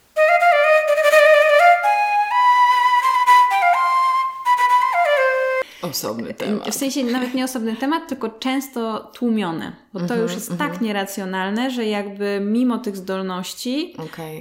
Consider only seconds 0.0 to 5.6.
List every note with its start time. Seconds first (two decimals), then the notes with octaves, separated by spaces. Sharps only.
0.16 D#5
0.29 F5
0.40 F5
0.52 D5
0.64 D#5
0.88 D5
0.96 D#5
1.03 D5
1.12 D#5
1.19 D5
1.26 D#5
1.34 D5
1.42 D#5
1.50 D5
1.60 F5
1.84 G#5
2.31 B5
3.03 C6
3.15 B5
3.27 B5
3.51 G5
3.62 F5
3.74 C6
4.46 B5
4.58 B5
4.70 B5
4.82 C6
4.93 F5
5.06 D5
5.17 C5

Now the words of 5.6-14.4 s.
Osobny temat. W sensie nawet nie osobny temat, tylko często tłumione, bo to mm -hmm, już jest mm -hmm. tak nieracjonalne, że jakby mimo tych zdolności, okay.